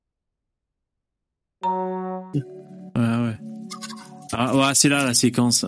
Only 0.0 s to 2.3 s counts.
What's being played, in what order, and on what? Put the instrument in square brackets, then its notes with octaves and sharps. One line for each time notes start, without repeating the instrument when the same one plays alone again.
[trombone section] F#3 [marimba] A#5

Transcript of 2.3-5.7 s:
Ouais, ouais. Ah, ouais, c'est là la séquence.